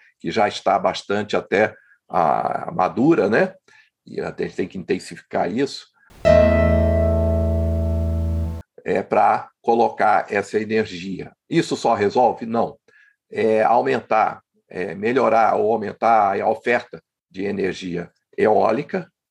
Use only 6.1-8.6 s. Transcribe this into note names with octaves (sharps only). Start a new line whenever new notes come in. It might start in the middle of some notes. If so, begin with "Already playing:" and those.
E2 A3 D#5 E5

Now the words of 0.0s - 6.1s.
que já está bastante até a, a madura, né? E a gente tem que intensificar isso